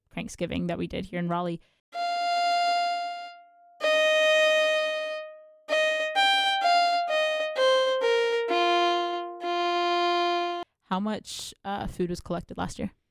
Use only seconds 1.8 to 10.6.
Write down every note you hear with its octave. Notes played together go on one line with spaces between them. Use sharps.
F5
D#5
D#5
G5
F5
D#5
C5
A#4
F4
F4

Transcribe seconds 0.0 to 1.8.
Cranksgiving that we did here in Raleigh,